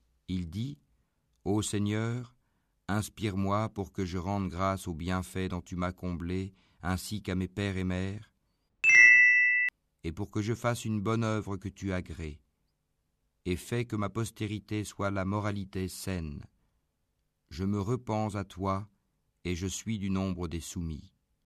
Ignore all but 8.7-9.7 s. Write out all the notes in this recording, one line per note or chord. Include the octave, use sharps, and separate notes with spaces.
E7
C7
B6